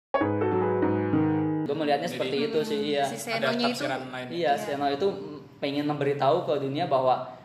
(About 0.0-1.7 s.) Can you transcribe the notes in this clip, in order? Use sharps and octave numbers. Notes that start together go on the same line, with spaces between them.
C#5
G#2 G#4 B4
F#4 A4
F#3
G#4 B4
G#2
D#3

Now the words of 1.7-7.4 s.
gue melihatnya Jadi seperti itu sih iya si ada itu lain. Iya, Seno itu pengen memberitahu ke dunia bahwa